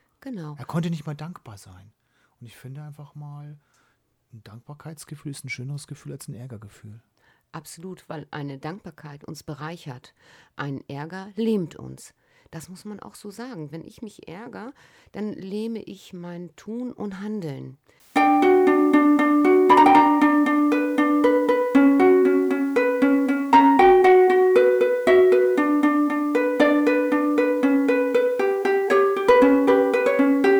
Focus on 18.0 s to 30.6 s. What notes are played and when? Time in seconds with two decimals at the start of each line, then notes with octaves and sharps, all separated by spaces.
18.16 D4 G5
18.42 F#4
18.67 D4
18.93 D4
19.19 D4
19.45 F#4
19.69 D4 B5
19.77 A#5
19.86 G5
19.95 D4 A#5
20.21 D4
20.46 D4
20.72 B4
20.98 D4
21.24 B4
21.48 B4
21.75 C#4
22.00 F#4
22.25 C#4
22.50 C#4
22.76 B4
23.02 C#4
23.28 C#4
23.53 C#4 A#5
23.79 F#4 G5
24.04 F#4 F#5
24.30 F#4
24.56 B4
24.81 B4
25.07 F#4 E5
25.32 B4
25.57 D4
25.83 D4
26.10 D4
26.35 B4
26.60 D4 D5
26.87 B4
27.12 D4
27.38 B4
27.63 C#4
27.88 B4
28.14 B4
28.39 G4
28.65 G4
28.90 G4 C#5
29.16 G4
29.28 B4
29.42 C#4
29.67 G4 B4
29.93 B4
30.06 C#5
30.19 C#4
30.44 G4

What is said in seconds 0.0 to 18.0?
Genau. Er konnte nicht mal dankbar sein. Und ich finde einfach mal, ein Dankbarkeitsgefühl ist ein schöneres Gefühl als ein Ärgergefühl. Absolut, weil eine Dankbarkeit uns bereichert. Ein Ärger lähmt uns. Das muss man auch so sagen. Wenn ich mich ärgere, dann lähme ich mein Tun und Handeln.